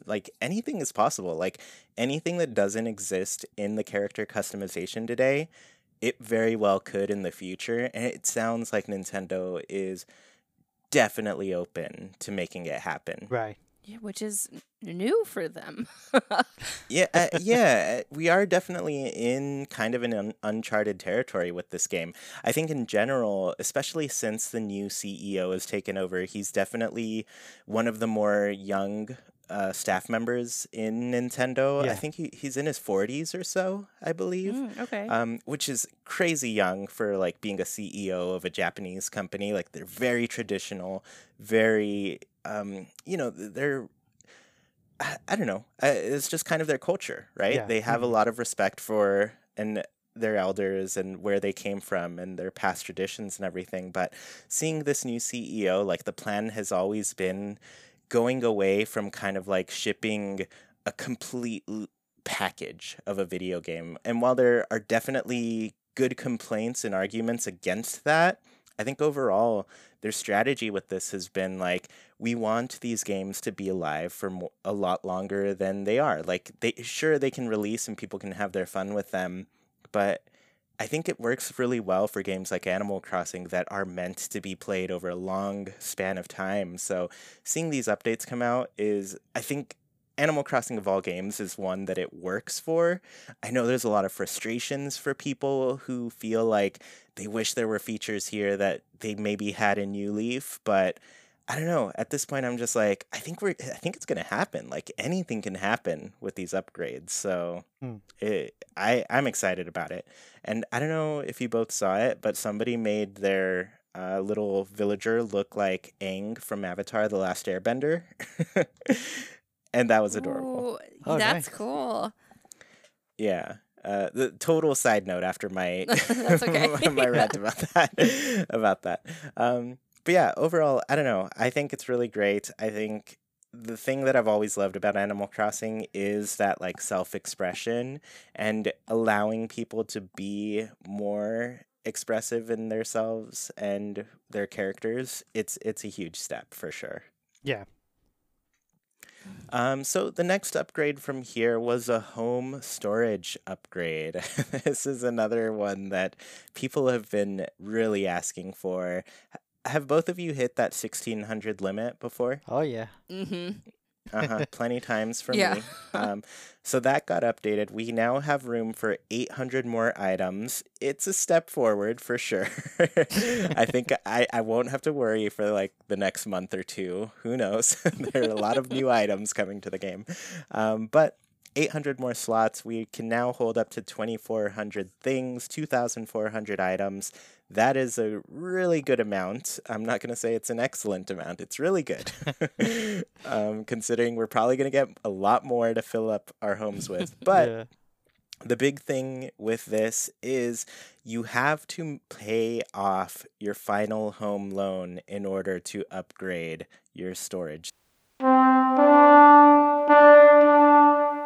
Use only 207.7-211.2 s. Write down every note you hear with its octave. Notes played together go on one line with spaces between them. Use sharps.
C4
D4
D4
D4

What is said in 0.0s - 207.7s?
Like anything is possible. Like anything that doesn't exist in the character customization today, it very well could in the future. And it sounds like Nintendo is definitely open to making it happen. Right. Yeah, which is new for them. Yeah, uh, yeah, we are definitely in kind of an un- uncharted territory with this game. I think in general, especially since the new CEO has taken over, he's definitely one of the more young uh, staff members in Nintendo. I think he, he's in his 40s or so, I believe. Mm, okay. um, which is crazy young for like being a CEO of a Japanese company. Like they're very traditional, very, um, you know, they're. I, I don't know. Uh, It's just kind of their culture, right? Yeah. They have a Mhm. lot of respect for and their elders and where they came from and their past traditions and everything. But seeing this new CEO, like the plan has always been going away from kind of like shipping a complete package of a video game. And while there are definitely good complaints and arguments against that, I think overall their strategy with this has been like we want these games to be alive for mo- a lot longer than they are. Like they sure they can release and people can have their fun with them, but I think it works really well for games like Animal Crossing that are meant to be played over a long span of time. So seeing these updates come out is I think Animal Crossing of all games is one that it works for. I know there's a lot of frustrations for people who feel like they wish there were features here that they maybe had in New Leaf, but I don't know. At this point I'm just like I think we're I think it's going to happen. Like anything can happen with these upgrades. So Hmm. it, I I'm excited about it. And I don't know if you both saw it, but somebody made their uh, little villager look like Aang from Avatar: The Last Airbender, and that was adorable. Ooh, Oh, that's nice. cool. Yeah. Uh, the total side note after my That's okay. my rant about that about that. Um, but yeah, overall, I don't know. I think it's really great. I think the thing that I've always loved about Animal Crossing is that like self-expression and allowing people to be more expressive in themselves and their characters. It's it's a huge step for sure. Yeah. Um, so the next upgrade from here was a home storage upgrade. this is another one that people have been really asking for. H- Have both of you hit that 1600 limit before? Oh yeah. Mm-hmm. Uh-huh, plenty times for Yeah. me. Um, so that got updated. We now have room for 800 more items. It's a step forward for sure. I think I, I won't have to worry for like the next month or two. Who knows? there are a lot of new items coming to the game. Um, but 800 more slots. We can now hold up to 2,400 things, 2,400 items. That is a really good amount. I'm not going to say it's an excellent amount. It's really good. um, considering we're probably going to get a lot more to fill up our homes with. But yeah. the big thing with this is you have to pay off your final home loan in order to upgrade your storage